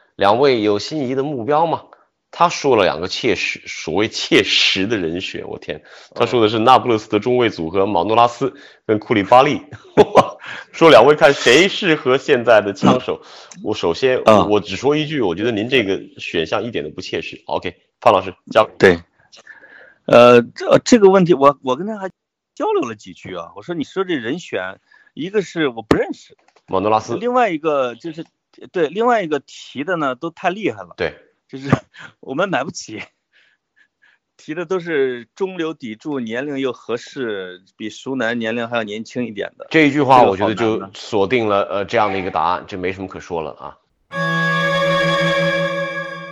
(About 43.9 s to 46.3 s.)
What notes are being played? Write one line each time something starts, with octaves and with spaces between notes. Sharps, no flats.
E3 C#5 D6 G#6